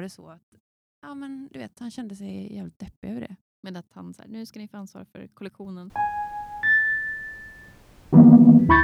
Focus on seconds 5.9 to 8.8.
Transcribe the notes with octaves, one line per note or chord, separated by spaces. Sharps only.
G#5
A6
D#3 E3 F#3 G3 A#3 B3
D2 E4 B5 C#6 G6 A6